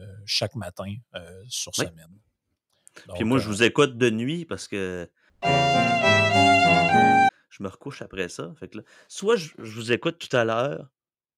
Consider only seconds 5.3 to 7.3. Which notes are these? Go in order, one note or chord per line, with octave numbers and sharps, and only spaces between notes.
E2 C#3 E3 G3 F5
A#2 F3 C4
G#2 E3 G3 E5
G2 G3 C#4 F5
F2 E3 G#3
A#2 G#3 C#4 G5